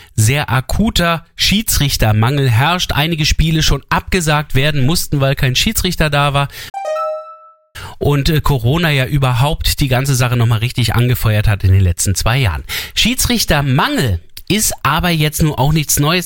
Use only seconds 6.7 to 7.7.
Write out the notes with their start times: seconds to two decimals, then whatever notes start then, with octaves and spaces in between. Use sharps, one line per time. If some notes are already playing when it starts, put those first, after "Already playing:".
6.74 G5
6.85 D#5
6.96 E6